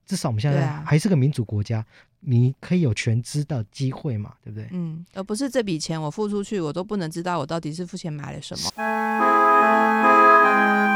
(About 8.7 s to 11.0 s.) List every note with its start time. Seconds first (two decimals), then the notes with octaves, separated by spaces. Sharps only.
8.78 A3 G#5
9.19 C4 E4 G#4
9.60 A3
10.02 C4 E4 G#4
10.44 G#3 G5